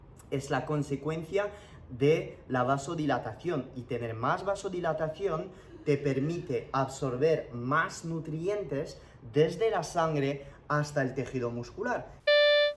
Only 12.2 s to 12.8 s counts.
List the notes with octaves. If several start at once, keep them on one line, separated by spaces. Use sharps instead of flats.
D5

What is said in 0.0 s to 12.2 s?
es la consecuencia de la vasodilatación y tener más vasodilatación te permite absorber más nutrientes desde la sangre hasta el tejido muscular.